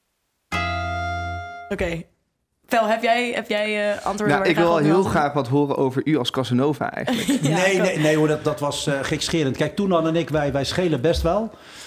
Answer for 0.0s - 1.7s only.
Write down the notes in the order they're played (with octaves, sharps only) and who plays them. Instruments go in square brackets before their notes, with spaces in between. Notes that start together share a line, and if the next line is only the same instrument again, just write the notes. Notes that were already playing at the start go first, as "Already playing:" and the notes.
[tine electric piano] F2 E4 [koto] G#4 E5 [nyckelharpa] F5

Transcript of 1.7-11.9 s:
Okay. Vel, heb jij, heb jij uh, antwoorden? Nou, ik wil heel graag wat horen over u als Casanova eigenlijk. ja, nee, nee, nee hoor, dat, dat was uh, gekscherend. Kijk, Toenan en ik, wij, wij schelen best wel.